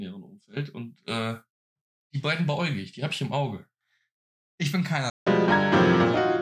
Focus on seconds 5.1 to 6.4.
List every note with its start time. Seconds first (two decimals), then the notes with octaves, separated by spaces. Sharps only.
5.26 B2 F3 G3 G#3
5.48 G2 D3 A#5 G#6
5.72 F#2 A2 C3 D#3 F3 F#3
6.00 A#2
6.13 D#4 F4 F#4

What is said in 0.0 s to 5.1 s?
näheren Umfeld. Und äh, die beiden beäugig, die habe ich im Auge. Ich bin keiner